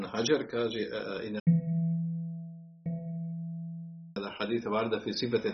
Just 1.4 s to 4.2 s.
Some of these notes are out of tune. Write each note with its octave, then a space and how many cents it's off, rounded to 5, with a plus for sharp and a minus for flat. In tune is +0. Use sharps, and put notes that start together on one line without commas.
E3 +15
E3 +20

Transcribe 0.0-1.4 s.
Hajar, kaže in